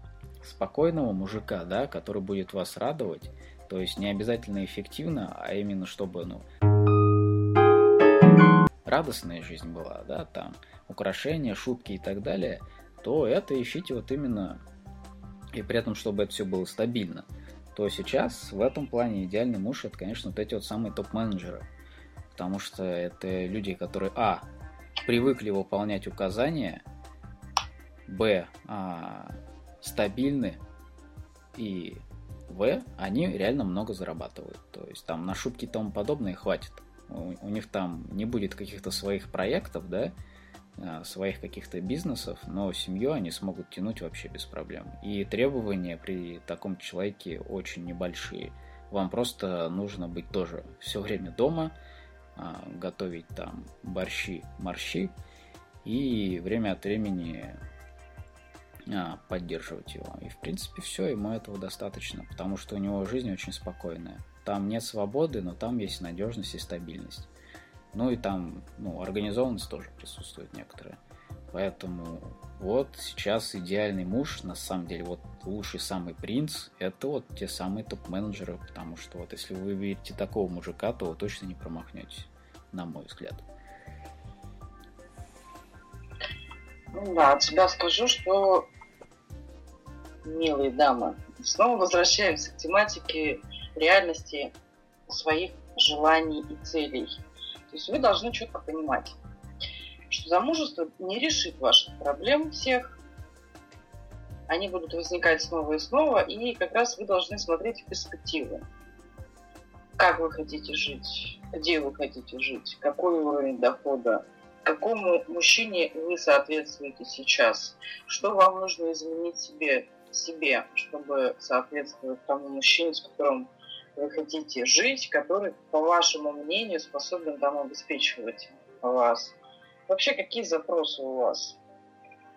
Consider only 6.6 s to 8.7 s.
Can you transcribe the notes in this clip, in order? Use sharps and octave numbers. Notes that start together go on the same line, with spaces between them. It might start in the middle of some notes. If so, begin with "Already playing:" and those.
G#2
D#6
F4 G#4 G5 D#6
D#4 G#4 A4 C#5 E5
E3 F#3 A3 D4
C6 C#6 F#6 D7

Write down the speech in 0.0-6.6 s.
спокойного мужика, да, который будет вас радовать, то есть не обязательно эффективно, а именно чтобы, ну,